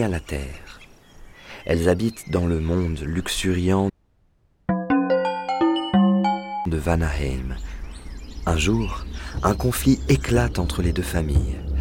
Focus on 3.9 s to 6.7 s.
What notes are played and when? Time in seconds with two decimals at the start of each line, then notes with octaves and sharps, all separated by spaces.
4.69 F#3
4.90 C#4
5.10 C5
5.25 A5
5.49 G5
5.61 E4
5.76 F#7
5.94 G3
6.24 G#5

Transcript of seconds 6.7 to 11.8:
de Vanaheim. Un jour, un conflit éclate entre les deux familles.